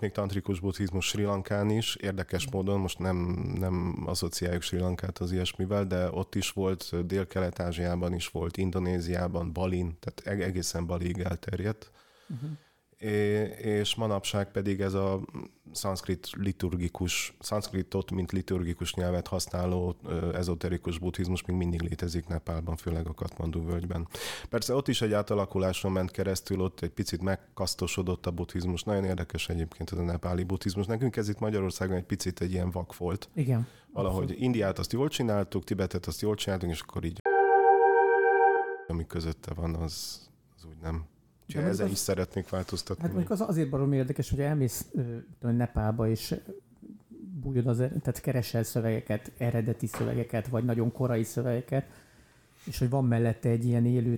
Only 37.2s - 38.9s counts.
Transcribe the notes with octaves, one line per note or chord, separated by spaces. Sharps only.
G4 A#4 G5